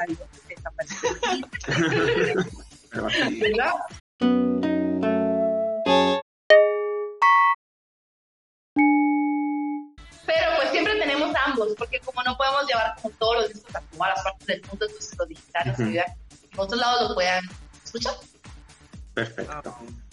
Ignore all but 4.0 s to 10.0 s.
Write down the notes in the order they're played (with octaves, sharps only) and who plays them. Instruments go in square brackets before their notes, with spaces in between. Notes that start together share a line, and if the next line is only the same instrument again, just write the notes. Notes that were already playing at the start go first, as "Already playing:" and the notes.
[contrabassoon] F#2 [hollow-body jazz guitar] B3
[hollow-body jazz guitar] D#4
[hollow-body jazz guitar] A3 [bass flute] E5
[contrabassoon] F#2 [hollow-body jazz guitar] G#4 [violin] C#5 A5
[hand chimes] G#4 [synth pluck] D#5
[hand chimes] A#5 C#6 B6
[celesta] D4 G#5 C#7